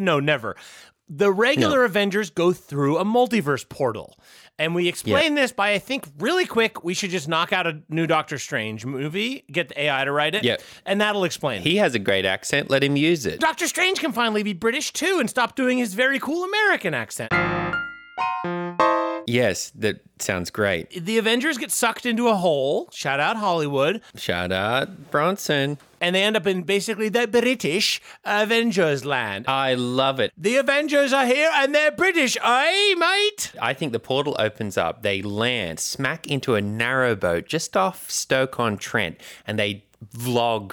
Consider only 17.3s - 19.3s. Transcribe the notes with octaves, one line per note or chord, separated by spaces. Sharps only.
G#1 F3 F6 B6 C7
F6
F#5 A#5 C6 D#7
F3
E4 C5 D#5 A5 C6 C#6